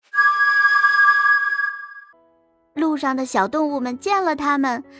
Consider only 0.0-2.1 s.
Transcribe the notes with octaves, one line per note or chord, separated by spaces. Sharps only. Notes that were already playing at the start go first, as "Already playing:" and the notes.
D6 G#6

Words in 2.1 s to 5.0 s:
路上的小动物们见了他们，